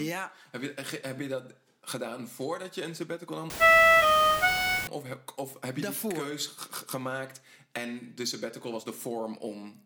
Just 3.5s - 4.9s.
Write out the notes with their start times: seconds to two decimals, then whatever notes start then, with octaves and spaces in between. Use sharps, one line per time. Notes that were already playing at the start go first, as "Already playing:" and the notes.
3.60 E5
4.02 D#5
4.42 F#5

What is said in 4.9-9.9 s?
Of heb, of heb je Daarvoor. die keus gemaakt en de sabbatical was de vorm om...